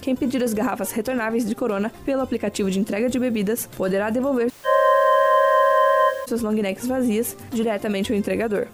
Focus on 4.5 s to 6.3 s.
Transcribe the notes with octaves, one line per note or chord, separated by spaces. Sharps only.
C5 C#5 D#5 C6